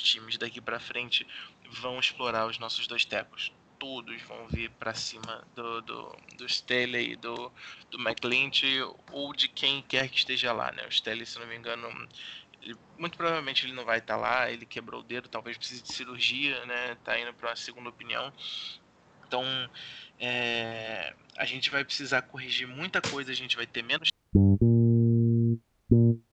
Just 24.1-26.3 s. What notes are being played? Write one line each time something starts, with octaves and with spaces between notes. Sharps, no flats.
G2
A#2
A#2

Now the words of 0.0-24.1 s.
times daqui para frente vão explorar os nossos dois tecos todos vão vir para cima do, do, do Staley, do, do McClint ou de quem quer que esteja lá, né? O Staley, se não me engano, ele, muito provavelmente ele não vai estar tá lá, ele quebrou o dedo, talvez precise de cirurgia, né? Tá indo para uma segunda opinião. Então, é, a gente vai precisar corrigir muita coisa, a gente vai ter menos